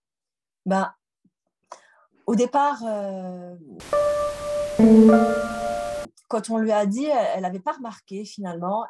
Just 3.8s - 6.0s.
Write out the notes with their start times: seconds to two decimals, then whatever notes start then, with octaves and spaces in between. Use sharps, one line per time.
3.93 D5
4.79 A3 A#3
5.09 D5 F5